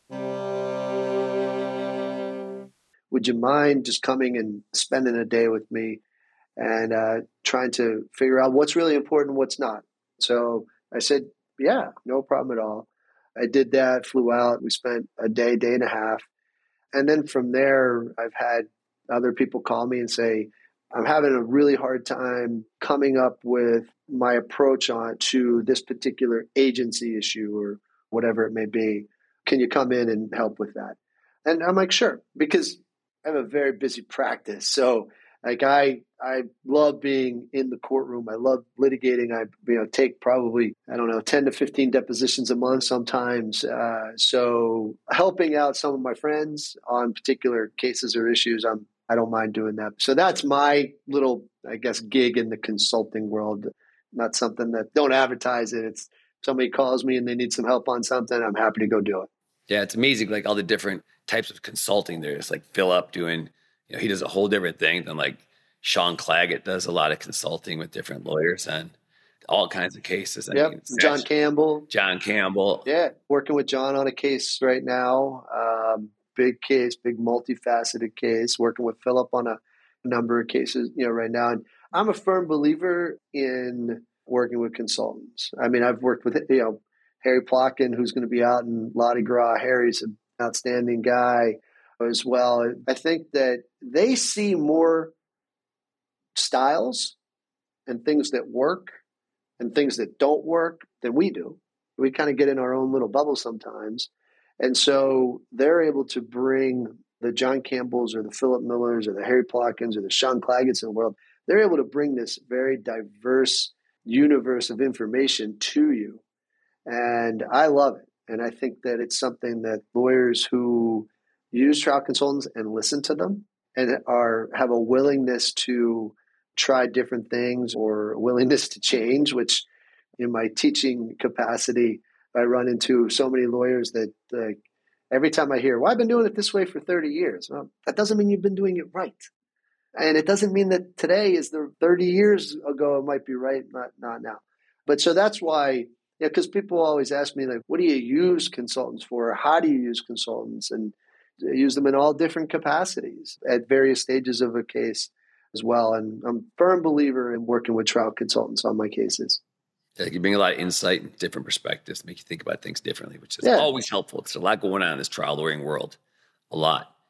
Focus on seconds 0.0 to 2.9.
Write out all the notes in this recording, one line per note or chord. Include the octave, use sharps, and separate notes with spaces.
C3 G3